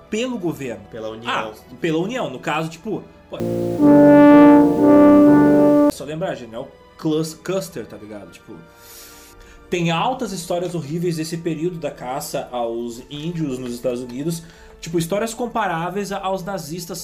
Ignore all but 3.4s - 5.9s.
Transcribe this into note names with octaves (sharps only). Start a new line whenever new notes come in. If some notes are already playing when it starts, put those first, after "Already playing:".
Already playing: A#1 A#2 F3
D#2 D3 G3 A#3 D4
F2 D#3 A#3
C2 C3 G3 A#3 D4
D2 D3 G3 A#3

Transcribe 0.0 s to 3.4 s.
pelo governo. Pela União. Ah, pela União. No caso, tipo, pô, é